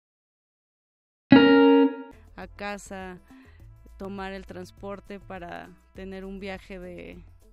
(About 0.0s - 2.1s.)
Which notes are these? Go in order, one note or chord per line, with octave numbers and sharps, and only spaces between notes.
C#4 A#4